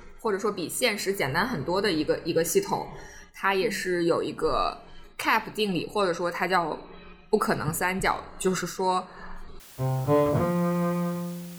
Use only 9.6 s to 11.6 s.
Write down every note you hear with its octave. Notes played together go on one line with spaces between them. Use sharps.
C3
D3
F3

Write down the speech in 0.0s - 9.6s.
或者说比现实简单很多的一个一个系统，它也是有一个 cap 定理，或者说它叫 不可能三角，就是说